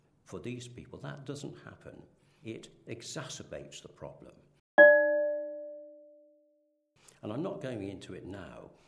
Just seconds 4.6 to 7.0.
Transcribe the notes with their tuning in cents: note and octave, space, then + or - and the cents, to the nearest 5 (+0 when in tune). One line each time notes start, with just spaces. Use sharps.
D#4 -30 D5 +10